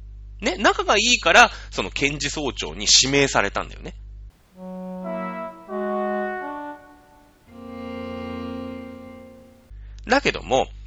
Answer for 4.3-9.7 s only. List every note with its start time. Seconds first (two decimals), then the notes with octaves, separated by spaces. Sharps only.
4.54 F#3
5.03 A#3 E4 E5
5.69 G#3 F#4
6.42 D4
7.50 F2 A#3 C4